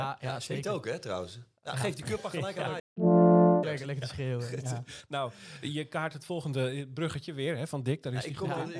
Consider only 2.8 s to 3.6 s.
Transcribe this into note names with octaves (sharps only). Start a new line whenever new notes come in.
F3 A3 D4 F4